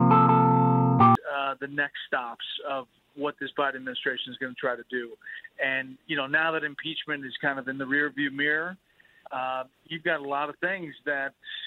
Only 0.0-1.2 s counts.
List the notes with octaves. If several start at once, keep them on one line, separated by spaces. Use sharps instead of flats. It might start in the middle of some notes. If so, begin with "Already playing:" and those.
Already playing: C3 F3 A#3
A4
A4
A#2 G4